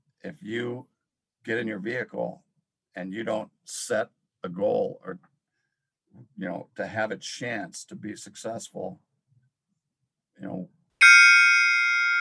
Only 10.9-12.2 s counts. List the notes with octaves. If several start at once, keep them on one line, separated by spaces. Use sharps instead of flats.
F6 G6 C7 C#7 D#7